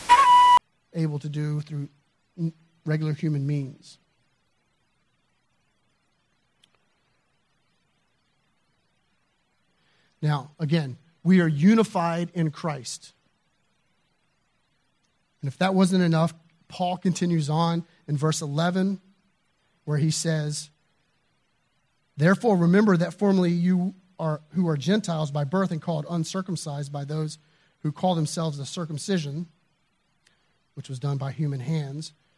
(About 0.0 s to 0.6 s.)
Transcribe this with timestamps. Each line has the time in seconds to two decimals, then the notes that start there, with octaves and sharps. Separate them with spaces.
0.09 B5
0.17 C#6
0.24 B5